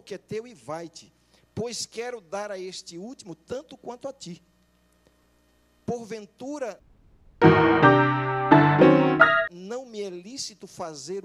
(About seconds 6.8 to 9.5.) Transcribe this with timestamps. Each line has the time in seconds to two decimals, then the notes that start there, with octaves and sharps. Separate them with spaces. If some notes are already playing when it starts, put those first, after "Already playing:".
7.42 G#1 E2 A2 F#4 A#4
7.82 C3 D4 G4 A#5 D6 G6
8.51 G1 D3 E4 A5 A6
8.79 D#3 F#3 C4 C#4
9.20 E5 D#6 F6 G#6 A#6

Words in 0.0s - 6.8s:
o que é teu e vai-te, pois quero dar a este último tanto quanto a ti. Porventura